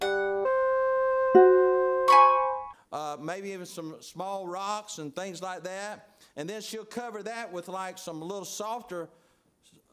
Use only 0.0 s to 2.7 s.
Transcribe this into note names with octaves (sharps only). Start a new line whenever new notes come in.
G3 F#5
C5
F#4
G#5 B5 C#6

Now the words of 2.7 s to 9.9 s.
uh, maybe even some small rocks and things like that. And then she'll cover that with like some little softer